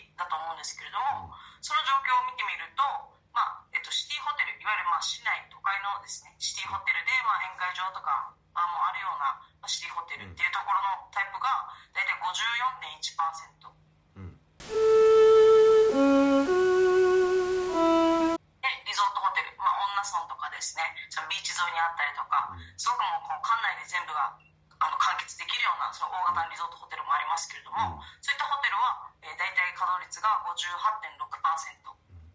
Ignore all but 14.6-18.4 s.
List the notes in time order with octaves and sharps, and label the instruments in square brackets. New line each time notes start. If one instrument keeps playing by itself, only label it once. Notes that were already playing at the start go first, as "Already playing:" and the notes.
[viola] A4
C#4
F#4
E4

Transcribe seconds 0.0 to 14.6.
だと思うんですけれども、その状況を見てみると、まあ、えっと、シティホテル、いわゆるまあ市内、都会のですね、シティホテルで、まあ、宴会場とか、まあ、もあるようなまあシティホテルっていうところのタイプが、だいたい54.1%。うん。